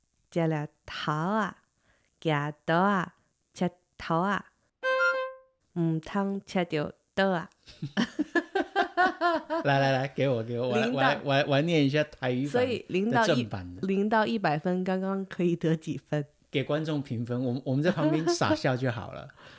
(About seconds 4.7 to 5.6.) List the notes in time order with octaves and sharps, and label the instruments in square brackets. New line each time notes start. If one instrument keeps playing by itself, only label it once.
[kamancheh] C5 [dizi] G6
[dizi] F6